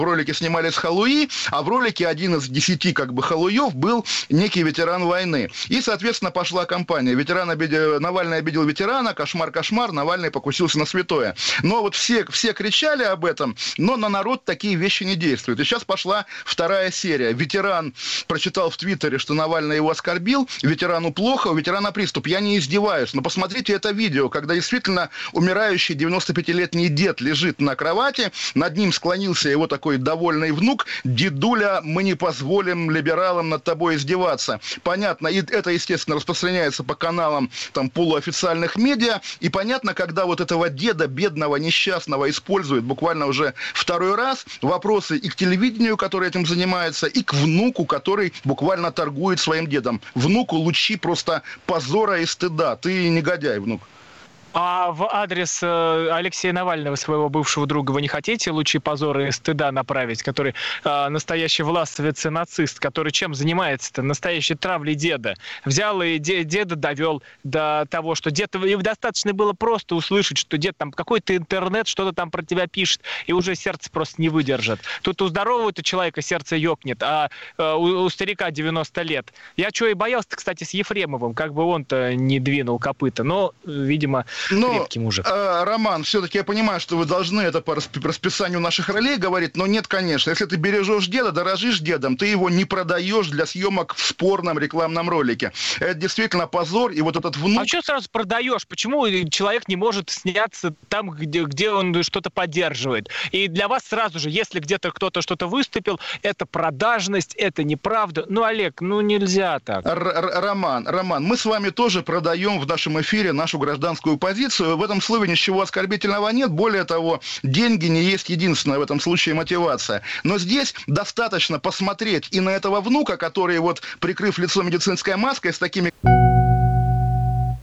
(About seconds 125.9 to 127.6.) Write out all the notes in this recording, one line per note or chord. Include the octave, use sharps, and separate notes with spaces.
A#1 B2 F#5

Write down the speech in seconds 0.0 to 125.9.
в ролике снимали с Халуи, а в ролике один из десяти как бы Халуев был некий ветеран войны. И, соответственно, пошла кампания. Ветеран обидел, Навальный обидел ветерана, кошмар, кошмар, Навальный покусился на святое. Но вот все, все кричали об этом, но на народ такие вещи не действуют. И сейчас пошла вторая серия. Ветеран прочитал в Твиттере, что Навальный его оскорбил, ветерану плохо, у ветерана приступ. Я не издеваюсь, но посмотрите это видео, когда действительно умирающий 95-летний дед лежит на кровати, над ним склонился его такой довольный внук, дедуля, мы не позволим либералам над тобой издеваться. Понятно, и это, естественно, распространяется по каналам там полуофициальных медиа, и понятно, когда вот этого деда бедного, несчастного используют буквально уже второй раз, вопросы и к телевидению, которое этим занимается, и к внуку, который буквально торгует своим дедом. Внуку лучи просто позора и стыда. Ты негодяй, внук. А в адрес э, Алексея Навального, своего бывшего друга, вы не хотите лучи позора и стыда направить, который э, настоящий властовец и нацист, который чем занимается-то? Настоящей травлей деда. Взял и де, деда довел до того, что дед, им достаточно было просто услышать, что дед там какой-то интернет что-то там про тебя пишет, и уже сердце просто не выдержит. Тут у здорового-то человека сердце ёкнет, а э, у, у старика 90 лет. Я чего и боялся, кстати, с Ефремовым, как бы он-то не двинул копыта. Но, видимо, но, крепкий мужик. Э, Роман, все-таки я понимаю, что вы должны это по расписанию наших ролей говорить, но нет, конечно. Если ты бережешь деда, дорожишь дедом, ты его не продаешь для съемок в спорном рекламном ролике. Это действительно позор, и вот этот внук... А что сразу продаешь? Почему человек не может сняться там, где, где он что-то поддерживает? И для вас сразу же, если где-то кто-то что-то выступил, это продажность, это неправда. Ну, Олег, ну нельзя так. Р Роман, Роман, мы с вами тоже продаем в нашем эфире нашу гражданскую позицию позицию. В этом слове ничего оскорбительного нет. Более того, деньги не есть единственная в этом случае мотивация. Но здесь достаточно посмотреть и на этого внука, который вот, прикрыв лицо медицинской маской с такими